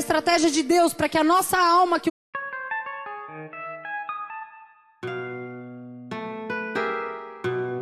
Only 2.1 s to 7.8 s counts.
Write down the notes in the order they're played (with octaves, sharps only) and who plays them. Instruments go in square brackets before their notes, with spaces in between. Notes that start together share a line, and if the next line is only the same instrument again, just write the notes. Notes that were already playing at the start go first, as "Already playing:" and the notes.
[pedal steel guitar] C#5
C5
A5
C#5
G#4
D#3
E5
G#5
D#6
A5
[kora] B2 F5
A3
B4
G4 G#4 A#4 E5
B2